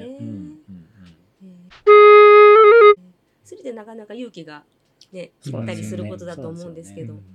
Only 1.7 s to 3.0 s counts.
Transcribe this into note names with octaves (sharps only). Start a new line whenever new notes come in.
G#4
A4
G#4
A#4
G#4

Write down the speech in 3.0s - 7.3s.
それでなかなか勇気がね、行ったりすることだと思うんですけど、そうですよね。